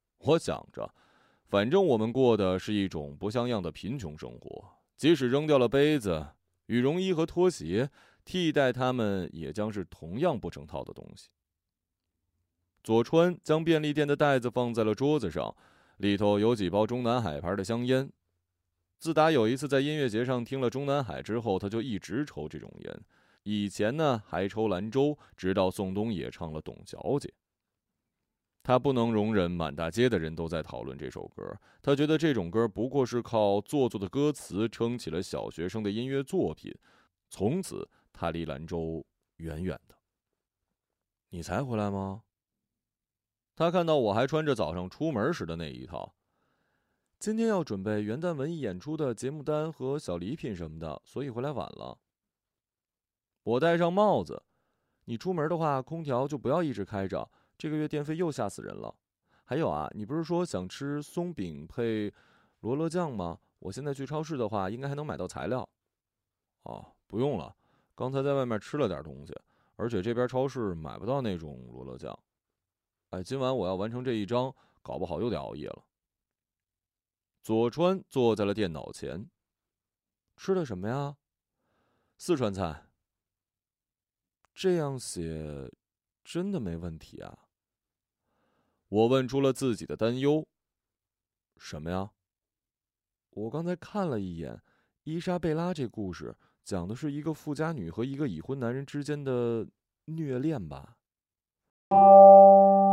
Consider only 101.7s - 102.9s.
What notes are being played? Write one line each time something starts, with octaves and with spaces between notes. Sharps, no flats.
G3